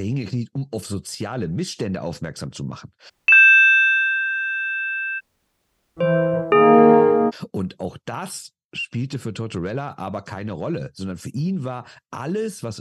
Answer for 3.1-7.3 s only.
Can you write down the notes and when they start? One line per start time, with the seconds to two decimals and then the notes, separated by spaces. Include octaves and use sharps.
3.28 G6 E7
6.00 E3 C5
6.52 D#3 A#3 G#4